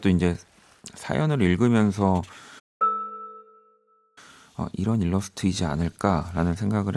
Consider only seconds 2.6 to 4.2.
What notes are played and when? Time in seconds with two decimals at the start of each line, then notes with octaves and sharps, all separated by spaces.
2.81 A4 B4 E6